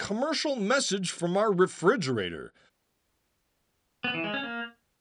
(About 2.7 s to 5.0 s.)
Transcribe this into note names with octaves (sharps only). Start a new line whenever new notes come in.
B3
E3
G#3
C#4
A#3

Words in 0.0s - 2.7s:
commercial message from our refrigerator.